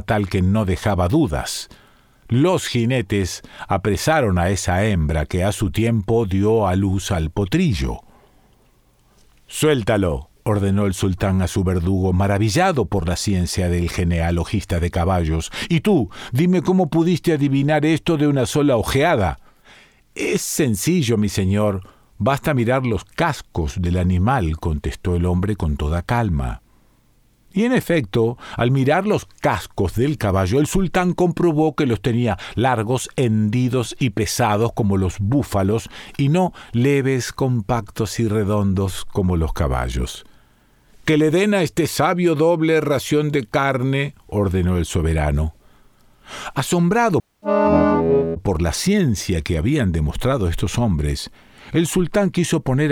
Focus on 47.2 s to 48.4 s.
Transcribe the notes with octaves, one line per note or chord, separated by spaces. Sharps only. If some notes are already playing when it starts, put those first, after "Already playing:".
G#3 D4
E2
D4
E2
C#3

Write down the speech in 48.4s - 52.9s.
por la ciencia que habían demostrado estos hombres, el sultán quiso poner